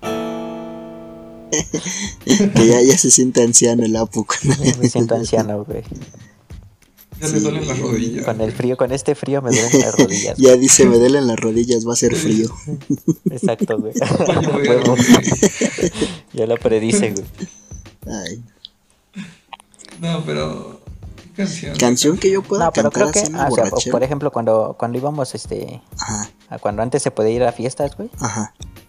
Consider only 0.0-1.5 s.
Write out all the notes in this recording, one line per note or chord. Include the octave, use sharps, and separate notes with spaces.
A#2 E3 A4 F#5 G#5